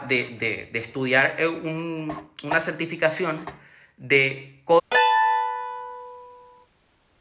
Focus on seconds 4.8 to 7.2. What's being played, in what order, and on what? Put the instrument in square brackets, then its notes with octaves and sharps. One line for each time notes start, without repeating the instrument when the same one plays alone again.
[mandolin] B4 A5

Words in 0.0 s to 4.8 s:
de, de estudiar eh, un, una certificación de,